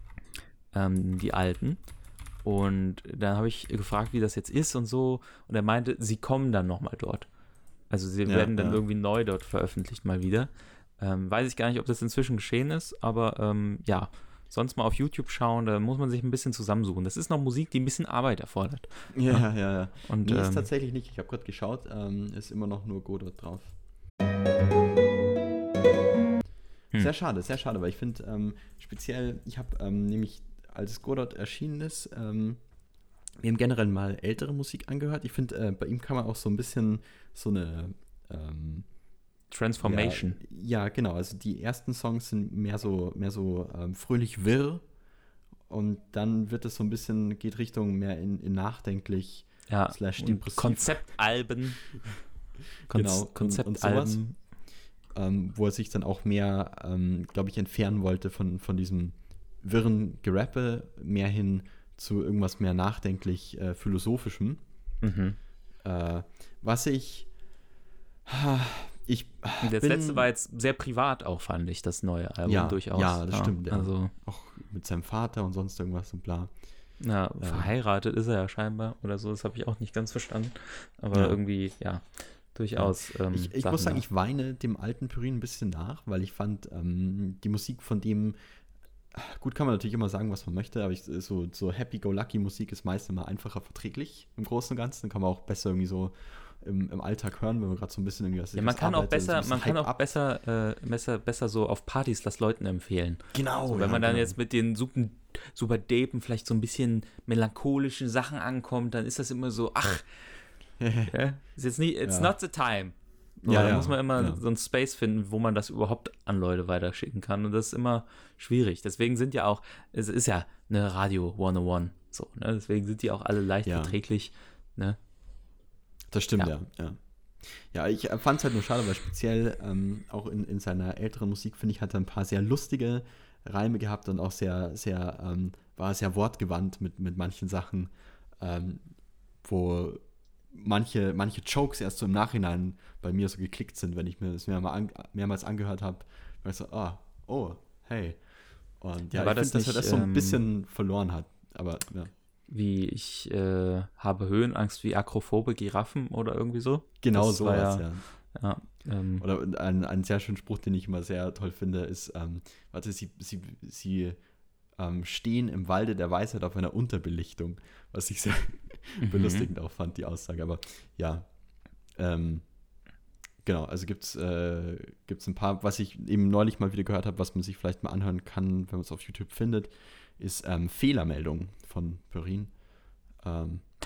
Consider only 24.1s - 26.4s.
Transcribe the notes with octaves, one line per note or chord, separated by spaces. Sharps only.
G2 D#5
C#5
G2
G#4
A#3 B4
E4
G2 C#5
B4
C#5
A#3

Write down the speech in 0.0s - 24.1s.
Ähm, die alten. Und dann habe ich gefragt, wie das jetzt ist und so. Und er meinte, sie kommen dann nochmal dort. Also sie ja, werden dann ja. irgendwie neu dort veröffentlicht mal wieder. Ähm, weiß ich gar nicht, ob das inzwischen geschehen ist, aber ähm, ja, sonst mal auf YouTube schauen, da muss man sich ein bisschen zusammensuchen. Das ist noch Musik, die ein bisschen Arbeit erfordert. Ja, ja, ja. ja. Und, nee, ähm, ist tatsächlich nicht. Ich habe gerade geschaut, ähm, ist immer noch nur Godot drauf.